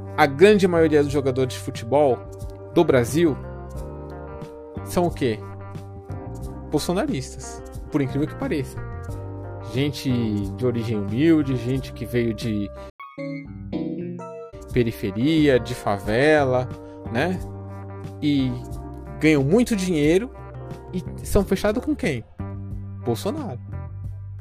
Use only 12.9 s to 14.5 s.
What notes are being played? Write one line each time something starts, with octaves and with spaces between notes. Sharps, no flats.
C#6 D#6
D#3 C#4 C#5 C7 C#7
A#1 G2
D#3 F#3 B3 D4 E4
B2 F3
A#4 E5 E6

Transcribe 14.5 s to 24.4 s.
periferia, de favela, né? E ganham muito dinheiro e são fechados com quem? Bolsonaro.